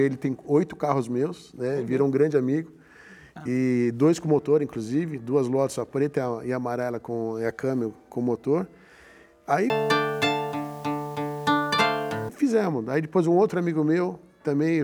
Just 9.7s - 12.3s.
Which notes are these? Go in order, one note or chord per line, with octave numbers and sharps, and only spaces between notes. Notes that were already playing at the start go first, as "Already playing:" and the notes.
Already playing: D3 A3 F5 A5
D4 D5 G5
D3 F5 A5
D3
D3
D3
D4
D5
A3 C5 F5
A2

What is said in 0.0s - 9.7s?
ele tem oito carros meus, né? Virou um grande amigo. E dois com motor, inclusive, duas Lotus, a preta e a- e a amarela com e a Camel com motor. Aí